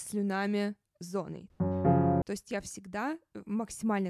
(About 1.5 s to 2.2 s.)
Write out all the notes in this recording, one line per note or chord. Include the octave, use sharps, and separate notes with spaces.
F#2
C#3 F3